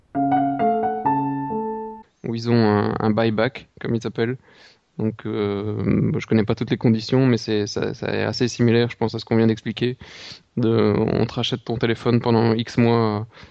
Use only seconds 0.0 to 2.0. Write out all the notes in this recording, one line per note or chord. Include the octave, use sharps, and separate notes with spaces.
C#3 F5
F#5
F5
A3 F5
F#5
C#3 A5
A3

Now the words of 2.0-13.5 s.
où ils ont un, buyback, comme ils s'appellent. Donc, euh, je connais pas toutes les conditions, mais c'est ça, est assez similaire, je pense, à ce qu'on vient d'expliquer. De, on te rachète ton téléphone pendant X mois